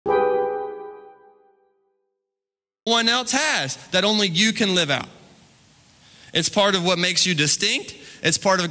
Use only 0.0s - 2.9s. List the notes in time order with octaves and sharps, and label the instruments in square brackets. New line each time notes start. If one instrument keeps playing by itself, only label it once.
[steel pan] G4 G#4 B4 G5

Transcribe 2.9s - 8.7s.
one else has, that only you can live out. It's part of what makes you distinct. It's part of